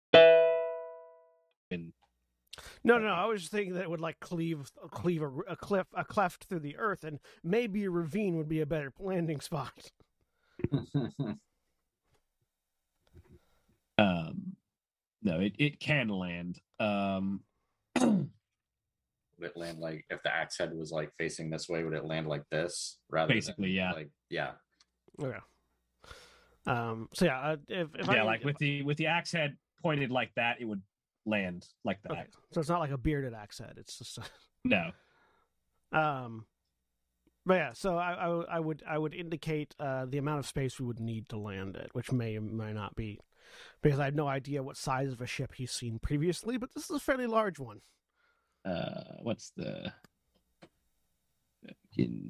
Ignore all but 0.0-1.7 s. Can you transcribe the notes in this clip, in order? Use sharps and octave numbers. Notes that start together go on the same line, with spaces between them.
B4 E5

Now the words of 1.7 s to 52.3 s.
in. No, no, no. I was thinking that it would like cleave cleave a, a cliff a cleft through the earth, and maybe a ravine would be a better landing spot. Um, no, it it can land. Um, would it land like if the axe head was like facing this way? Would it land like this rather? Basically, than, yeah. Like yeah. Yeah. Um. So yeah, uh, if, if yeah, I like with the with the axe head pointed like that, it would land like that. okay, so it's not like a bearded axe head. It's just No. um. But yeah, so I, I, would- I would I would indicate uh, the amount of space we would need to land it, which may or may not be, because I have no idea what size of a ship he's seen previously, but this is a fairly large one. Uh, what's the in